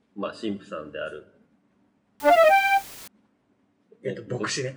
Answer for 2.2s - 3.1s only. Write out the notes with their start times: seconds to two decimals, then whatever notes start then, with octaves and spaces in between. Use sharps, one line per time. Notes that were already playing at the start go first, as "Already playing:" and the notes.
2.24 D4
2.30 F5
2.37 E5
2.43 D#5
2.50 G5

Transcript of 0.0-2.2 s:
まあ神父さんである。